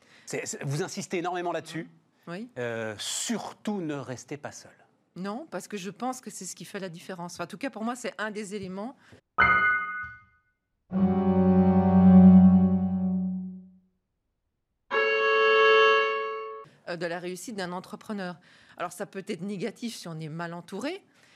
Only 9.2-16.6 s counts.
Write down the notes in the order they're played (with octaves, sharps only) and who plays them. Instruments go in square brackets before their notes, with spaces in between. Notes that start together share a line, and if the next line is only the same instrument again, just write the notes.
[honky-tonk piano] D#6 F#6 C7
[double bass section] F#2 F#3 G3
[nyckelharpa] A4 C#5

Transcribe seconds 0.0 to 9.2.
vous insistez énormément là-dessus. Oui. Euh, surtout ne restez pas seul. Non, parce que je pense que c'est ce qui fait la différence. en tout cas, pour moi, c'est un des éléments